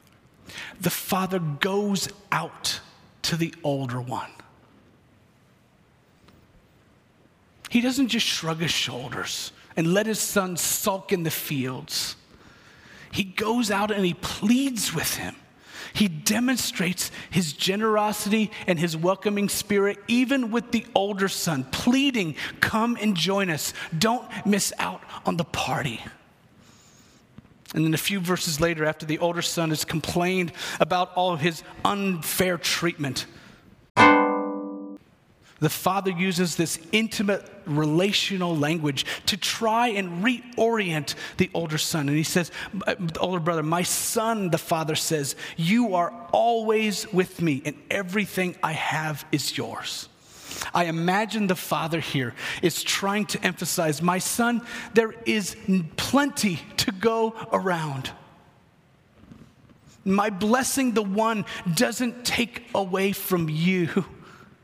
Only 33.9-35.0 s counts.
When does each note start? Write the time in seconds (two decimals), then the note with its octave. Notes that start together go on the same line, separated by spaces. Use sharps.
33.97 G3 G#3 B3 D4 C5 F#5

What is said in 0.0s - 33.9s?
the father goes out to the older one. He doesn't just shrug his shoulders and let his son sulk in the fields. He goes out and he pleads with him. He demonstrates his generosity and his welcoming spirit, even with the older son, pleading, Come and join us. Don't miss out on the party. And then a few verses later, after the older son has complained about all of his unfair treatment,